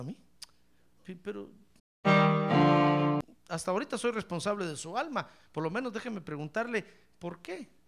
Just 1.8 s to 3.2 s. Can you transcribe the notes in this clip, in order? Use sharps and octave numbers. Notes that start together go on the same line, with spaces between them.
D#3 G3
D3 F3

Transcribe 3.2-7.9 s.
hasta ahorita soy responsable de su alma, por lo menos déjeme preguntarle, ¿por qué?